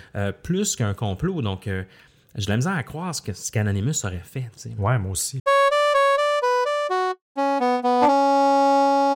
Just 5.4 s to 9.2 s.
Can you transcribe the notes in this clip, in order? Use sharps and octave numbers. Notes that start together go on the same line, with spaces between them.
C#5
D5
C#5
D5
B4
D5
F#4
C#4
B3
B3
D4
C#4